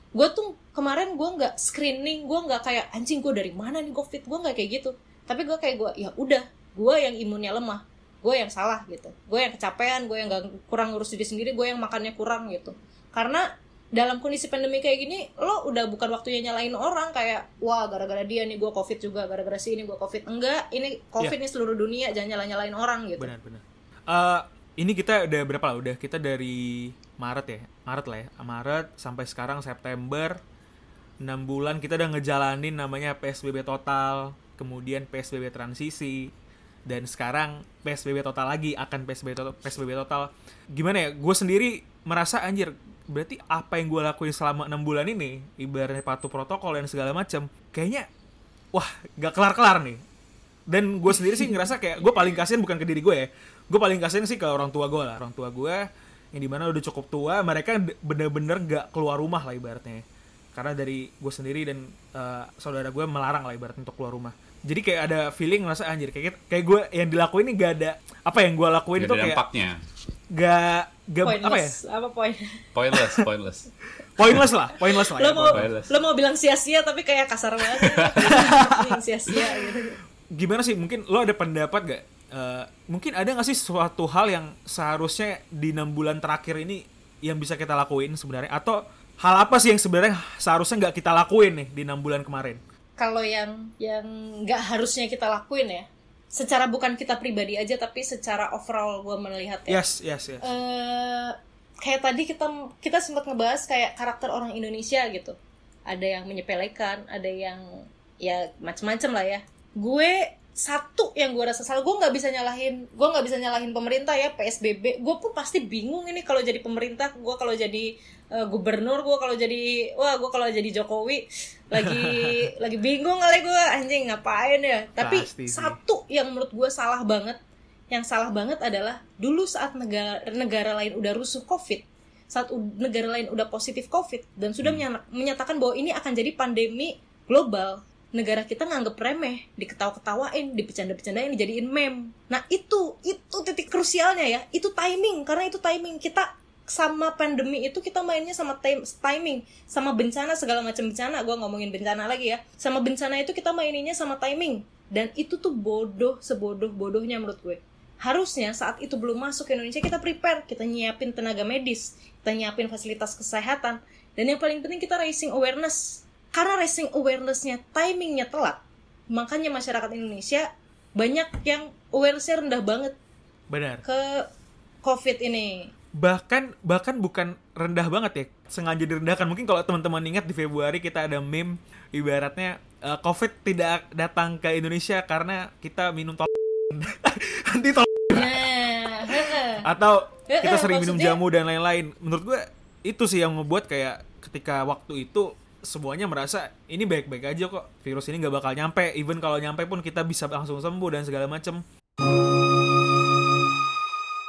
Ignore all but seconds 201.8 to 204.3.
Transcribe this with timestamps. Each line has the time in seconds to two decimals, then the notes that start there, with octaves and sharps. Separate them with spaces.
201.99 C#3 C#4 F4 D#6